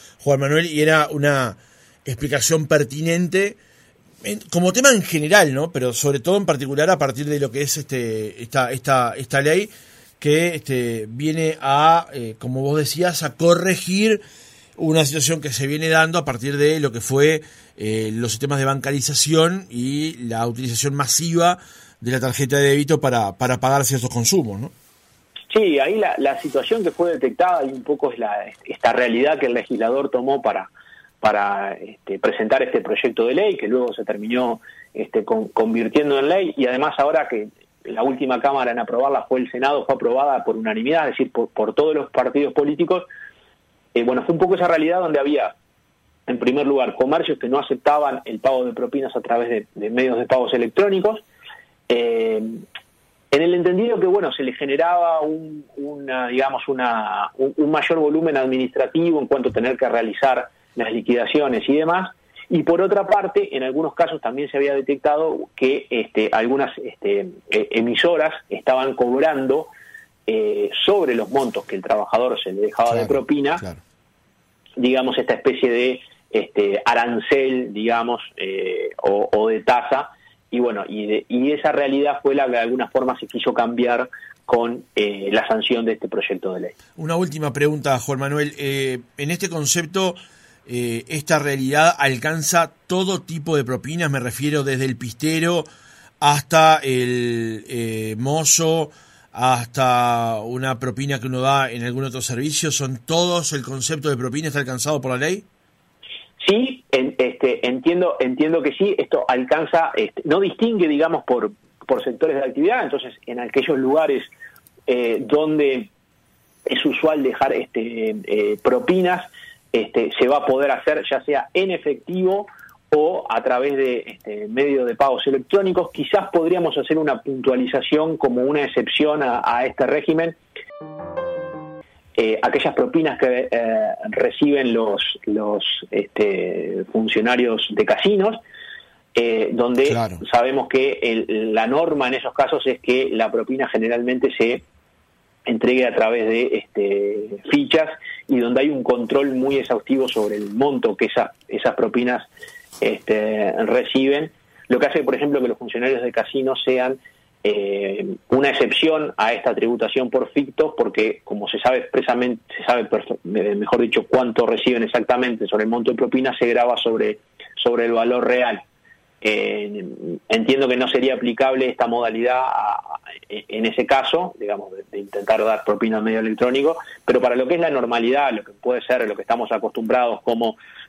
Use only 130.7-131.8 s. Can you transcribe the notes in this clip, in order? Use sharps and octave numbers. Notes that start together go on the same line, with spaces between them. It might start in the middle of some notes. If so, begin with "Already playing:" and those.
Already playing: D5
D#3
F2
F2 C5
D#3
D#3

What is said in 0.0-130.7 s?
Juan Manuel, y era una explicación pertinente como tema en general, ¿no? Pero sobre todo en particular a partir de lo que es este esta esta esta ley que este viene a, eh, como vos decías, a corregir una situación que se viene dando a partir de lo que fue eh, los sistemas de bancarización y la utilización masiva de la tarjeta de débito para, para pagar ciertos consumos, ¿no? Sí, ahí la, la situación que fue detectada y un poco es la, esta realidad que el legislador tomó para, para este, presentar este proyecto de ley, que luego se terminó este, convirtiendo en ley, y además ahora que la última Cámara en aprobarla fue el Senado, fue aprobada por unanimidad, es decir, por, todos los partidos políticos, eh, bueno, fue un poco esa realidad donde había, en primer lugar, comercios que no aceptaban el pago de propinas a través de medios de pagos electrónicos, eh, en el entendido que bueno se le generaba un, una digamos una, un, mayor volumen administrativo en cuanto a tener que realizar las liquidaciones y demás y por otra parte en algunos casos también se había detectado que este, algunas este, e, emisoras estaban cobrando eh, sobre los montos que el trabajador se le dejaba de propina digamos esta especie de este, arancel digamos eh, o, o de tasa y bueno, y, y esa realidad fue la que de alguna forma se quiso cambiar con eh, la sanción de este proyecto de ley. Una última pregunta, Juan Manuel. Eh, en este concepto, eh, ¿esta realidad alcanza todo tipo de propinas? Me refiero desde el pistero hasta el mozo, hasta una propina que uno da en algún otro servicio, ¿son todos el concepto de propina está alcanzado por la ley? Sí, este, entiendo, entiendo que sí, esto alcanza, este, no distingue, digamos, por, por sectores de actividad, entonces en aquellos lugares eh, donde es usual dejar este, eh, propinas, este, se va a poder hacer ya sea en efectivo o a través de este, medios de pagos electrónicos. Quizás podríamos hacer una puntualización como una excepción a, este régimen,